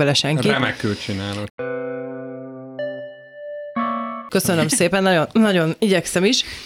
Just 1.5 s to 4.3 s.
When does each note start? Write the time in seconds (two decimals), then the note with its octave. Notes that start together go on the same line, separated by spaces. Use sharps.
1.59 C3 B4
2.79 D5
3.76 A#3 C#5 D5 E5